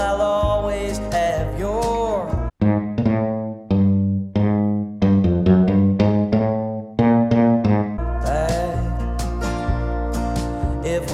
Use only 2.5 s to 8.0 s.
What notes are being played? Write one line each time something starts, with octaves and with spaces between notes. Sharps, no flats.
G#2
A#2
A2
G2
G#2
G2
F2
F#2
G2
G#2
A2
A#2
A#2
G#2